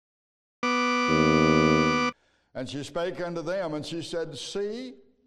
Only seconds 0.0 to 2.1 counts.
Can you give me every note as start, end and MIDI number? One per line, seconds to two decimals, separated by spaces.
0.63 2.09 59
0.63 2.09 86
1.09 2.08 39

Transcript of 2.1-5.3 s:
And she spake unto them, and she said, See,